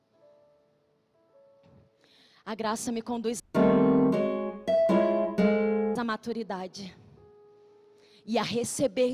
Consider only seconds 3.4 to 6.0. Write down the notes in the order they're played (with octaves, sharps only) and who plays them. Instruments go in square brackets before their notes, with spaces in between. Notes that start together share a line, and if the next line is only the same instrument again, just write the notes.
[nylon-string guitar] D#3 G3 A3 B3 C4
G#3 F#4 C#5
E5
G#3 E4 F4 C#5 E5
G#3 A4 C5 F5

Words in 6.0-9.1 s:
à maturidade e a receber